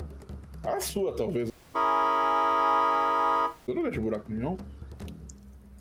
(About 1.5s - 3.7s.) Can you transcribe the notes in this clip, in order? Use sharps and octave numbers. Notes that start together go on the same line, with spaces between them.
C#4 E4 G#4 A#4 B5 C#6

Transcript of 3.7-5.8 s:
Eu não vejo buraco nenhum.